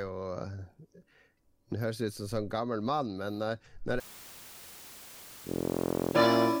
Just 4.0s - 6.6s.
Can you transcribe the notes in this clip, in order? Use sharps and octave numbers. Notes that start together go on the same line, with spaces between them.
F1
A#2 C#4 E4 D5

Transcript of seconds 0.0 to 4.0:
jo det høres ut som en sånn gammel mann, men når,